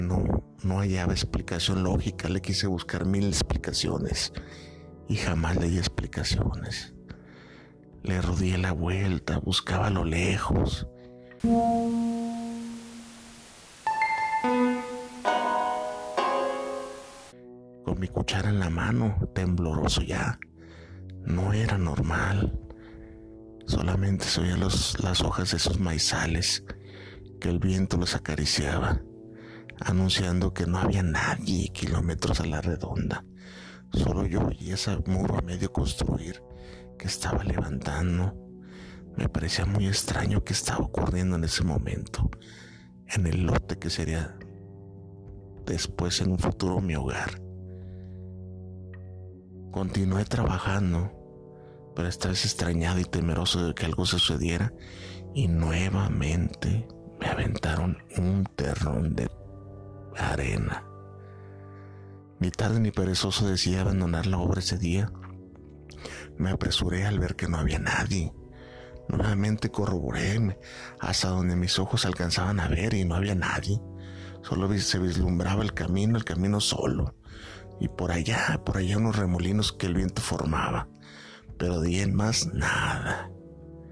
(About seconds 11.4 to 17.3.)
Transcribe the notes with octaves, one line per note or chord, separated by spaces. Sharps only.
A#3
A5
C7
A5
B3
G#3 B3 D#4 F#5
C4 G#4 C#5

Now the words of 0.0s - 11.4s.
no, no hallaba explicación lógica, le quise buscar mil explicaciones y jamás le di explicaciones. Le rodeé la vuelta, buscaba a lo lejos,